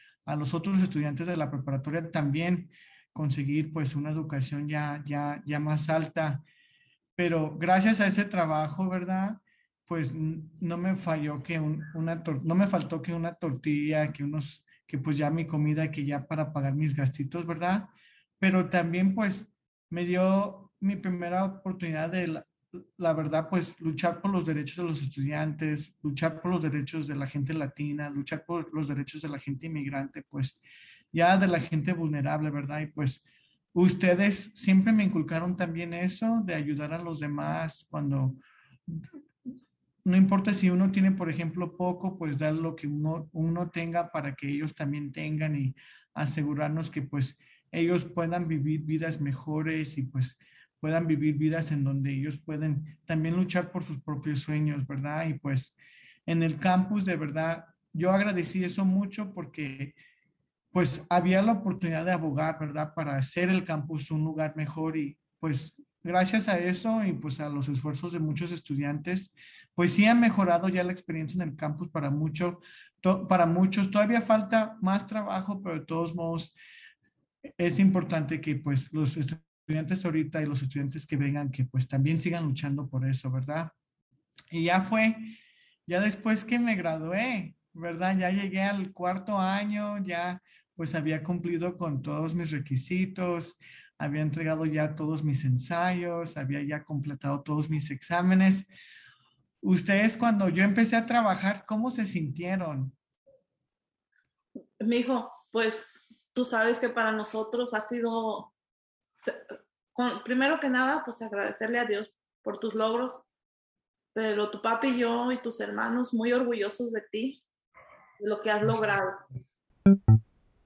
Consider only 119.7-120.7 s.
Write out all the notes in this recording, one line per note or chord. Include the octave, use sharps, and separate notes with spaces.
G3
A2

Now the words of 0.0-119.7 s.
a, los otros estudiantes de la preparatoria también conseguir pues una educación ya, ya, ya más alta pero gracias a ese trabajo, ¿verdad? Pues no me falló que una, no me faltó que una tortilla, que unos, que pues ya mi comida, que ya para pagar mis gastitos, ¿verdad? Pero también pues me dio mi primera oportunidad de, la, la verdad, pues luchar por los derechos de los estudiantes, luchar por los derechos de la gente latina, luchar por los derechos de la gente inmigrante, pues ya de la gente vulnerable, ¿verdad? Y pues Ustedes siempre me inculcaron también eso de ayudar a los demás cuando no importa si uno tiene, por ejemplo, poco, pues dar lo que uno, tenga para que ellos también tengan y asegurarnos que pues ellos puedan vivir vidas mejores y pues puedan vivir vidas en donde ellos pueden también luchar por sus propios sueños, ¿verdad? Y pues en el campus, de verdad, yo agradecí eso mucho porque pues había la oportunidad de abogar, ¿verdad? Para hacer el campus un lugar mejor y pues gracias a eso y pues a los esfuerzos de muchos estudiantes, pues sí ha mejorado ya la experiencia en el campus para, mucho, para muchos. Todavía falta más trabajo, pero de todos modos es importante que pues los estudiantes ahorita y los estudiantes que vengan, que pues también sigan luchando por eso, ¿verdad? Y ya fue, ya después que me gradué, ¿verdad? Ya llegué al cuarto año, ya pues había cumplido con todos mis requisitos, había entregado ya todos mis ensayos, había ya completado todos mis exámenes. Ustedes cuando yo empecé a trabajar, ¿cómo se sintieron? Mi hijo, pues tú sabes que para nosotros ha sido primero que nada, pues agradecerle a Dios por tus logros, pero tu papi y yo y tus hermanos muy orgullosos de ti, lo que has logrado.